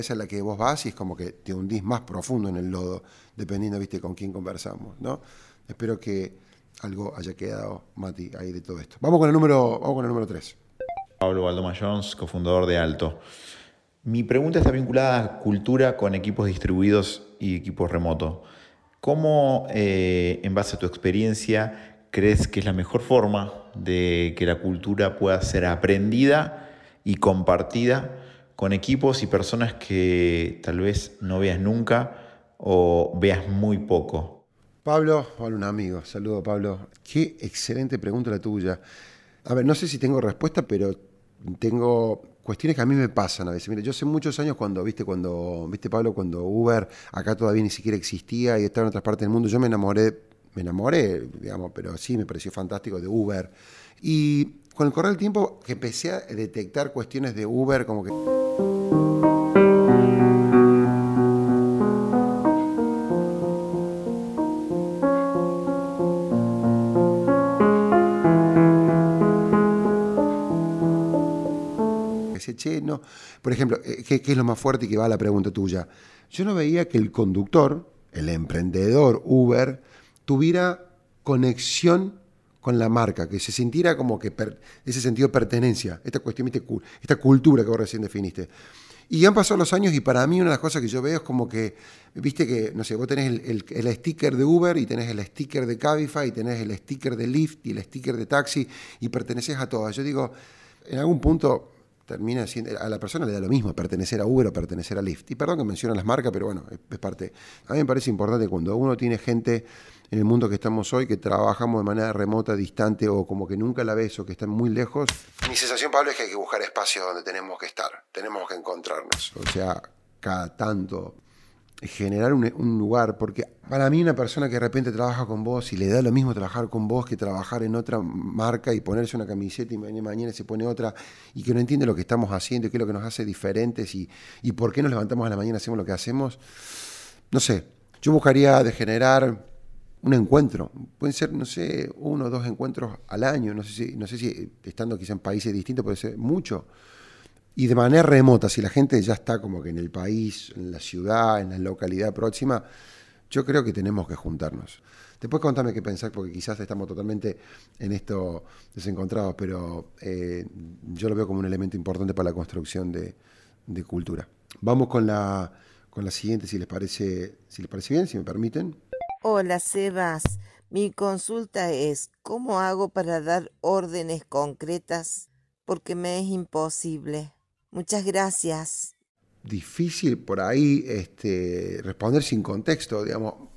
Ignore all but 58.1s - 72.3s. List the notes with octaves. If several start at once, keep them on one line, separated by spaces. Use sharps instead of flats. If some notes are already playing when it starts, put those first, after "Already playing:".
Already playing: D#3 C4 D#4
C4
G3
D#3
D#4
G3
B2
B2
B2
B2
B2
B2
G#3
B3
D#4
A#3
F3
F3
F3
A#3
D#4
F3
C#4
F3
C#4
F3
A#2
A#2
F3
C#4
G#3
F4
E3
E3
E3
G#3
G#3
G#3
D4
E3
E3
D4
D4
A3
A3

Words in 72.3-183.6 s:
decía, che, no. Por ejemplo, eh, ¿qué, es lo más fuerte y que va a la pregunta tuya? Yo no veía que el conductor, el emprendedor Uber, tuviera conexión con la marca, que se sintiera como que ese sentido de pertenencia, esta cuestión, esta cultura que vos recién definiste. Y han pasado los años y para mí una de las cosas que yo veo es como que, viste que, no sé, vos tenés el, el, sticker de Uber y tenés el sticker de Cabify y tenés el sticker de Lyft y el sticker de taxi y perteneces a todas. Yo digo, en algún punto termina siendo, a la persona le da lo mismo pertenecer a Uber o pertenecer a Lyft. Y perdón que mencionan las marcas, pero bueno, es, parte. A mí me parece importante cuando uno tiene gente en el mundo que estamos hoy, que trabajamos de manera remota, distante o como que nunca la ves o que están muy lejos. Mi sensación, Pablo, es que hay que buscar espacios donde tenemos que estar, tenemos que encontrarnos. O sea, cada tanto generar un, lugar, porque para mí una persona que de repente trabaja con vos y le da lo mismo trabajar con vos que trabajar en otra marca y ponerse una camiseta y mañana se pone otra y que no entiende lo que estamos haciendo y qué es lo que nos hace diferentes y, y por qué nos levantamos a la mañana y hacemos lo que hacemos, no sé, yo buscaría de generar un encuentro. Pueden ser, no sé, uno o dos encuentros al año. No sé si, no sé si estando quizá en países distintos puede ser mucho. Y de manera remota, si la gente ya está como que en el país, en la ciudad, en la localidad próxima, yo creo que tenemos que juntarnos. Después contame qué pensar, porque quizás estamos totalmente en esto desencontrados, pero eh, yo lo veo como un elemento importante para la construcción de, de cultura. Vamos con la, con la siguiente, si les parece, si les parece bien, si me permiten. Hola, Sebas. Mi consulta es, ¿cómo hago para dar órdenes concretas? Porque me es imposible. Muchas gracias. Difícil por ahí este, responder sin contexto, digamos,